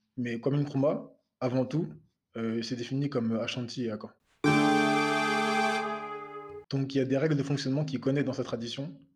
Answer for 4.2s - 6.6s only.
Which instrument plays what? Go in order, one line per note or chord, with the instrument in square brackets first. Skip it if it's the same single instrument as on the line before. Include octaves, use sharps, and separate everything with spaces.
[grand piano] D3 [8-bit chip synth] A3 G5 D6 [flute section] G#4